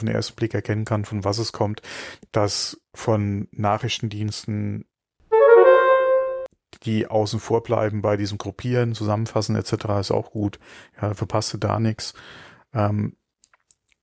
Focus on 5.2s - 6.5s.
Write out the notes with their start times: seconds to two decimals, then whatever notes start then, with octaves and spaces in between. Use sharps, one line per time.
5.32 A4
5.40 C#5
5.48 A#4
5.56 F#4
5.64 C5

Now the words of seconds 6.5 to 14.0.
die außen vor bleiben bei diesem Gruppieren, Zusammenfassen etc., ist auch gut. Ja, verpasste da nichts. Ähm,